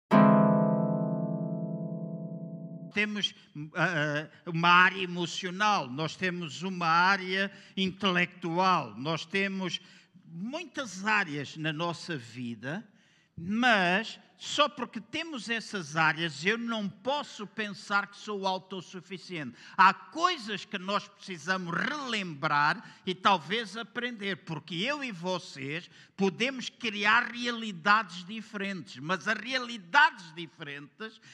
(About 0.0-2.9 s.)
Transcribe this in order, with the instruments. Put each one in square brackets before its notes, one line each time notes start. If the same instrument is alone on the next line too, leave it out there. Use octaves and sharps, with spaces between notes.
[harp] D3 E3 F3 G#3 C4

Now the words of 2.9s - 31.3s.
temos uh, uma área emocional, nós temos uma área intelectual, nós temos muitas áreas na nossa vida mas só porque temos essas áreas, eu não posso pensar que sou autossuficiente. Há coisas que nós precisamos relembrar e talvez aprender, porque eu e vocês podemos criar realidades diferentes, mas as realidades diferentes,